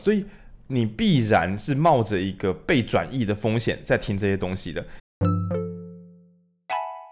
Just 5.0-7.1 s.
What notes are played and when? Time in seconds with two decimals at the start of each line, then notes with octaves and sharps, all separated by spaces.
5.21 G2 F3 E6
5.51 F3 A4
6.70 E5 F#5 G#5 A5 B5